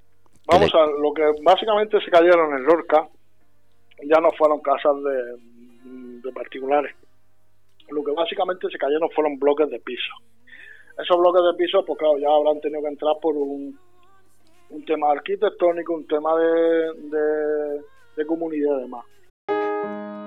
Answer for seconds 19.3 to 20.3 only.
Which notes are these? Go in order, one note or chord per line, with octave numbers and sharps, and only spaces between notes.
D#4 G#4
G#3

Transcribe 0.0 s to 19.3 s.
Vamos a lo que básicamente se cayeron en Lorca, ya no fueron casas de, particulares. Lo que básicamente se cayeron fueron bloques de piso. Esos bloques de piso, pues claro, ya habrán tenido que entrar por un, un tema arquitectónico, un tema de, de, comunidad y demás